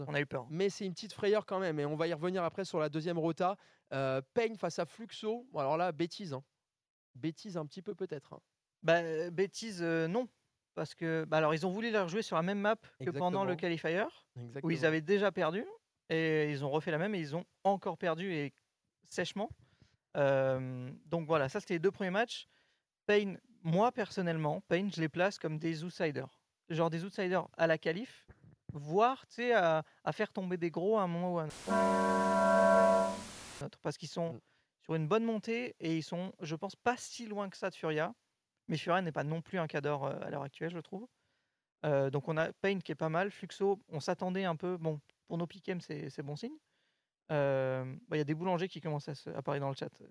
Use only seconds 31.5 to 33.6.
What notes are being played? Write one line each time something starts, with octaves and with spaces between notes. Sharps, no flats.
F#2 G3 A3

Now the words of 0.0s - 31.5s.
On a eu peur. mais c'est une petite frayeur quand même. Et on va y revenir après sur la deuxième rota. Euh, Payne face à Fluxo. Alors là, bêtise. hein. Bêtise un petit peu peut-être. hein. Bah, bêtise, non. Parce que, bah, alors, ils ont voulu la rejouer sur la même map que pendant le Exactement. qualifier, où ils avaient déjà perdu. Et ils ont refait la même et ils ont encore perdu et sèchement. Euh, donc voilà, ça c'était les deux premiers matchs. Payne, moi personnellement, Payne, je les place comme des outsiders. Genre des outsiders à la qualif, voire tu sais, à, à faire tomber des gros à un moment ou à un